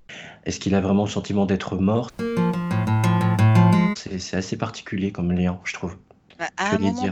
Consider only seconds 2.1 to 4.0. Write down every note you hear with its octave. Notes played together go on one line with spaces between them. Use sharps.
A#3
F3
F3
A2
A2
F3
A2
A2
F3
G#3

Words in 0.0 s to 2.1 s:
est-ce qu'il a vraiment le sentiment d'être mort?